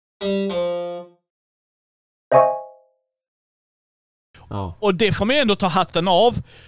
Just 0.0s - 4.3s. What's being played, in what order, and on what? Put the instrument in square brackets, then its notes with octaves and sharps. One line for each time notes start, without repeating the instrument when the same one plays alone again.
[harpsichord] G3
F3
[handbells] C5 D#5 E5 G#5 C#6